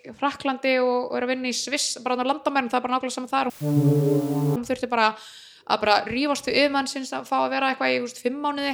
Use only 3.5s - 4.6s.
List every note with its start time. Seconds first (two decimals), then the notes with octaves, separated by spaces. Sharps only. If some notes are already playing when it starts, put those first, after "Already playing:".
3.60 D3
3.75 C#3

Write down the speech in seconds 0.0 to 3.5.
Fraklandi og, og er að vinna í Sviss bara á landamærum, það er bara nákvæmlega saman þar.